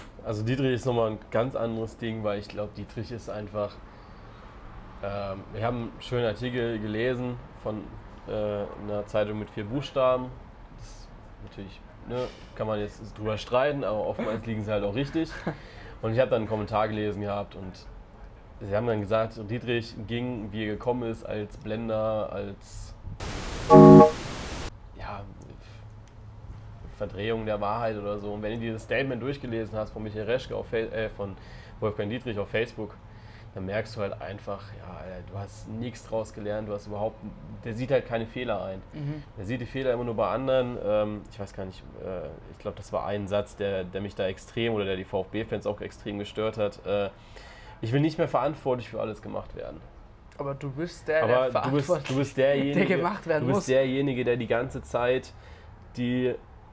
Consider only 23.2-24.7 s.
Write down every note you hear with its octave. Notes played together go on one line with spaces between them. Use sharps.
D#3 G#3 C#4 F#4